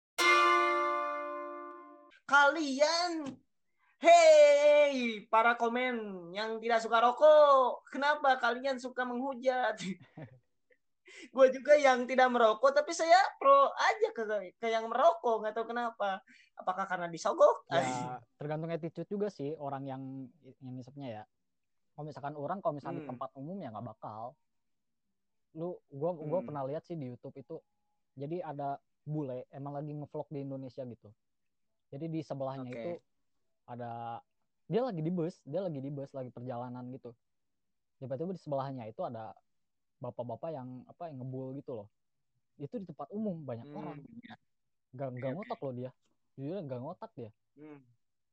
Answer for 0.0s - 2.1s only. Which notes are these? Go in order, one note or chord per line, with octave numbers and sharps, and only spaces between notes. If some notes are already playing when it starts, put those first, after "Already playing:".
D4 F4 D5 F5